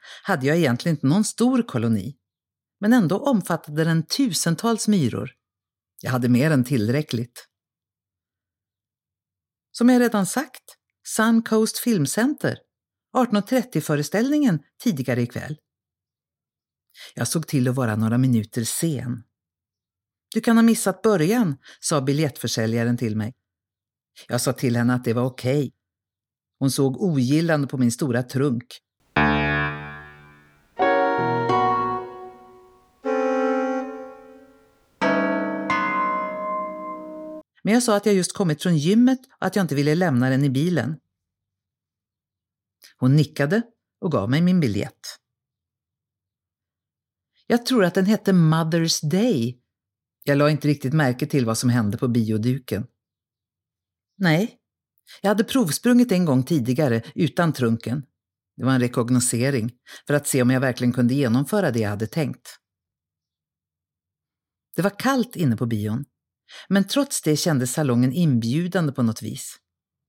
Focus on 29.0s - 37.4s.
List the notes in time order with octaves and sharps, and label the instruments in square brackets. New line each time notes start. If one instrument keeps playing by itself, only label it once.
[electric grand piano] D2
[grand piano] C#4 E4 G4 [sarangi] A#4 [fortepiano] C#5 F#5
[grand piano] B2 E3
[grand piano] A#1 B3 B5 [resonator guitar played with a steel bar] F#4
[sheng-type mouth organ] C4 C#4 [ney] A4
[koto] D3 A3 C#4 [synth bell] G3 B4 [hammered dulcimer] D#4
[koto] F#3 B3 [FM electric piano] C6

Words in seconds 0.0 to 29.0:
hade jag egentligen inte någon stor koloni, men ändå omfattade den tusentals myror. Jag hade mer än tillräckligt. Som jag redan sagt Suncoast Filmcenter, 18.30-föreställningen tidigare ikväll. Jag såg till att vara några minuter sen. Du kan ha missat början, sa biljettförsäljaren till mig. Jag sa till henne att det var okej. Okay. Hon såg ogillande på min stora trunk,